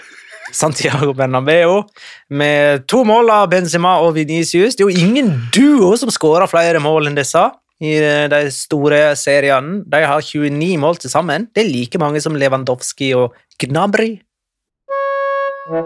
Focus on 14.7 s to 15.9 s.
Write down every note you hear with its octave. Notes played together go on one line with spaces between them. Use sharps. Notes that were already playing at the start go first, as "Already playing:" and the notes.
C#5
E3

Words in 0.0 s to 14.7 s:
Santiago Bernabeu med to mål av Benzema og Vinicius. Det er jo ingen duo som skårer flere mål enn disse i eh, de store seriene. De har 29 mål til sammen. Det er like mange som Lewandowski og Gnabry.